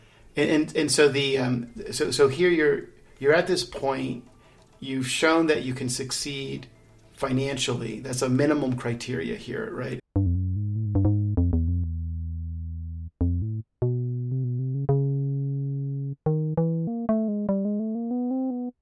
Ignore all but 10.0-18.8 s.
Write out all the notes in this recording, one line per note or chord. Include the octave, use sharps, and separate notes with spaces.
G2
F2
F#2
G#2
A2
G#2
G2
G#2
F2
E2
F2
E2
F2
A2
B2
C3
B2
C3
C#3
C#3
D#3
E3
A#3
A3
G#3
G3
G#3
A3
A#3
B3
C4
B3